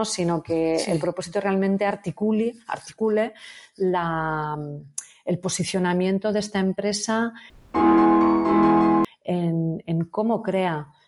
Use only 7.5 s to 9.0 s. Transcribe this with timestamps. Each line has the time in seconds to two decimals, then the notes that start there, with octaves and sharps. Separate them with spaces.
7.74 E2 E3 G#3 E4 G#5 C6
7.97 G#5 C6
8.21 A#5 C#6
8.45 E2 E3 G#3 E4 G#5 C6
8.63 G#5 C6
8.80 G#5 C6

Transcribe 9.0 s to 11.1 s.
en, cómo crea